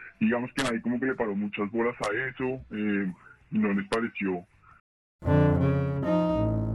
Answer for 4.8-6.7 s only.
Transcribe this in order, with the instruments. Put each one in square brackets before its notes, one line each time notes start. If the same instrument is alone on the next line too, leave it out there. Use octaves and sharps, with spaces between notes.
[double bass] F2 D3
C#3
F3 D#4
A1